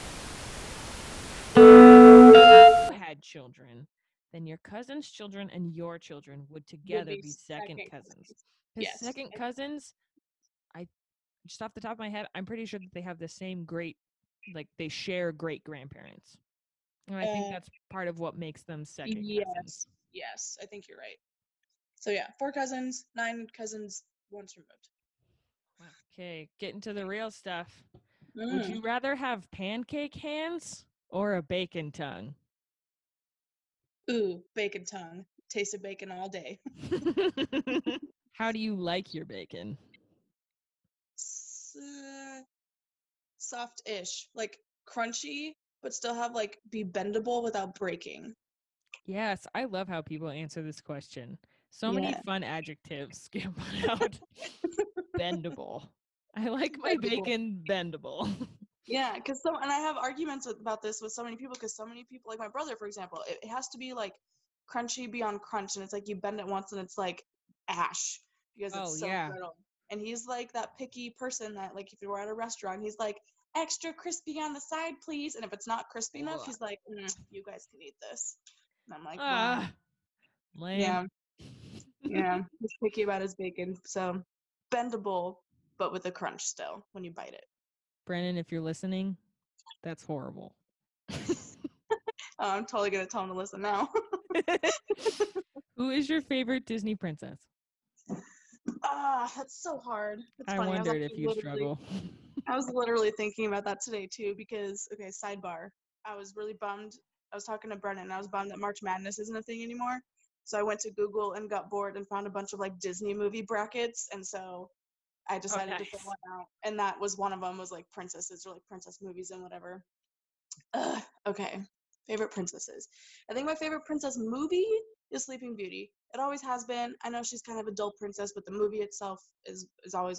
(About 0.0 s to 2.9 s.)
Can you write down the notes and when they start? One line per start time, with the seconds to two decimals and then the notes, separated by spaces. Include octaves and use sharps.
1.57 B3 A4
2.35 F5